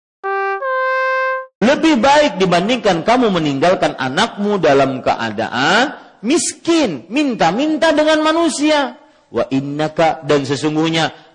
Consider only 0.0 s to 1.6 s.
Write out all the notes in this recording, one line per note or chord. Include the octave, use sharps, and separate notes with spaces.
G4
C5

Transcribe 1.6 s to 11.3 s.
lebih baik dibandingkan kamu meninggalkan anakmu dalam keadaan miskin, minta-minta dengan manusia. Wa innaka dan sesungguhnya